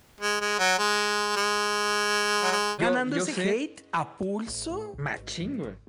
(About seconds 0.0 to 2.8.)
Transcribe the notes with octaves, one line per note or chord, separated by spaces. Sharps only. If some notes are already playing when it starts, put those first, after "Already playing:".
G#3
G#3
F#3
G#3
G#3
F#3
G#3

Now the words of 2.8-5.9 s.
yo- ganando yo ese sé- hate a pulso. Machín, güey.